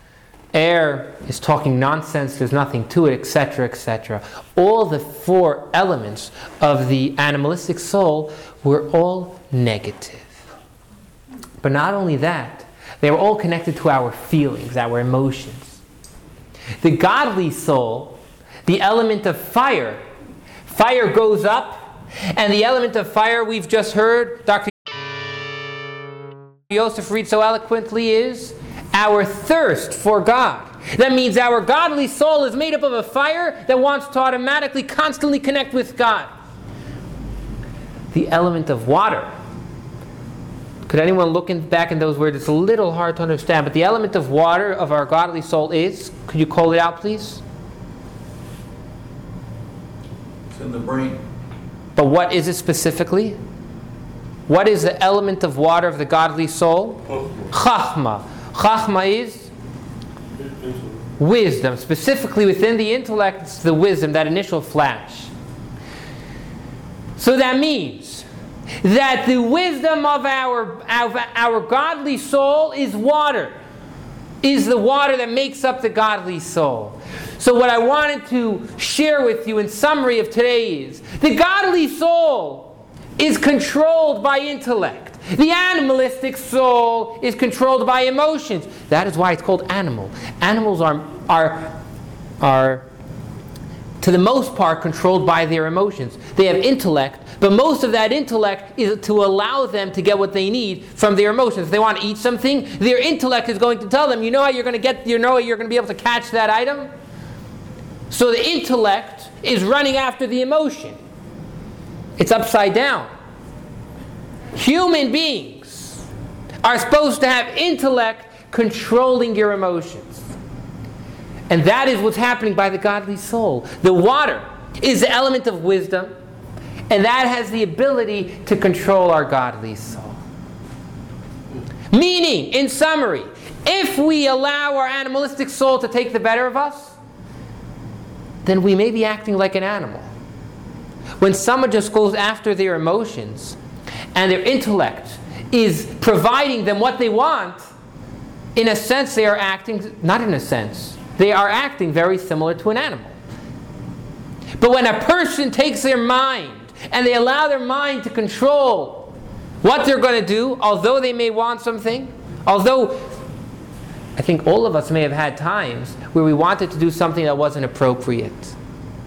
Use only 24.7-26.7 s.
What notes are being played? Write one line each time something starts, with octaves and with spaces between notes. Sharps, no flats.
C#3 A4 D5 B5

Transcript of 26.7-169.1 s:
Yosef read so eloquently is our thirst for God. That means our godly soul is made up of a fire that wants to automatically, constantly connect with God. The element of water. Could anyone look in, back in those words? It's a little hard to understand, but the element of water of our godly soul is, could you call it out, please? It's in the brain. But what is it specifically? What is the element of water of the godly soul? Chachma. Chachma is Wisdom, specifically within the intellect, it's the wisdom, that initial flash. So that means that the wisdom of our, of our godly soul is water, is the water that makes up the godly soul. So, what I wanted to share with you in summary of today is the godly soul is controlled by intellect. The animalistic soul is controlled by emotions. That is why it's called animal. Animals are, are, are to the most part, controlled by their emotions. They have intellect, but most of that intellect is to allow them to get what they need from their emotions. If they want to eat something, their intellect is going to tell them, you know how you're going to get, you know how you're going to be able to catch that item? So the intellect is running after the emotion. It's upside down. Human beings are supposed to have intellect controlling your emotions. And that is what's happening by the godly soul. The water is the element of wisdom, and that has the ability to control our godly soul. Meaning, in summary, if we allow our animalistic soul to take the better of us, then we may be acting like an animal. When someone just goes after their emotions and their intellect is providing them what they want, in a sense, they are acting, not in a sense, they are acting very similar to an animal. But when a person takes their mind and they allow their mind to control what they're going to do, although they may want something, although I think all of us may have had times where we wanted to do something that wasn't appropriate.